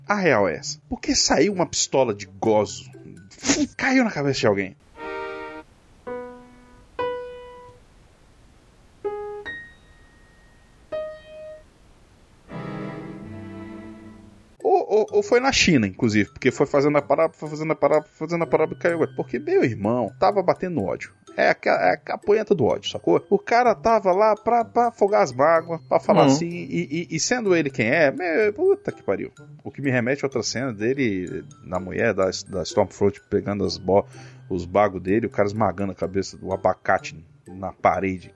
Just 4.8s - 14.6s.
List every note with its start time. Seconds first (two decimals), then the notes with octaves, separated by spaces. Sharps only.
4.97 D#4 G4 A#4
6.07 B3
6.99 B4
9.04 G#4
9.46 A#6
10.92 D#5
12.49 C3 D#3 E3 G3 E4 G#4
13.21 G2 A3 E4